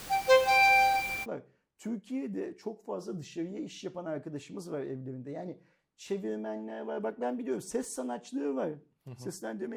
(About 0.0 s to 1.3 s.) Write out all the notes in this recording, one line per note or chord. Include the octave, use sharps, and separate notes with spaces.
G5
C5
G5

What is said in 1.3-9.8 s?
var. Türkiye'de çok fazla dışarıya iş yapan arkadaşımız var evlerinde. Yani çevirmenler var. Bak ben biliyorum ses sanatçıları var. Seslendirme